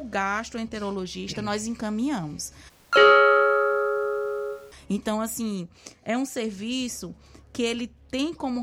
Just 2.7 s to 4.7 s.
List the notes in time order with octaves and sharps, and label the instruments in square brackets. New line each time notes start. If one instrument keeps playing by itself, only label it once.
[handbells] G#4 C#5 E6 F6